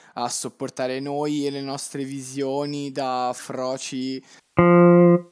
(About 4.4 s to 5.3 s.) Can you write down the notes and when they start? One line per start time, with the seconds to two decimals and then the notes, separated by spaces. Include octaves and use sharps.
4.59 F3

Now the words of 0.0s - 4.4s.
a sopportare noi e le nostre visioni da froci